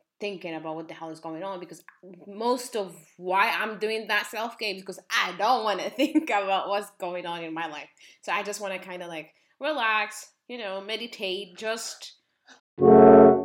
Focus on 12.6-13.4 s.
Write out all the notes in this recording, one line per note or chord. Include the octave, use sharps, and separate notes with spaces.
F#2 C#3 A3 F#4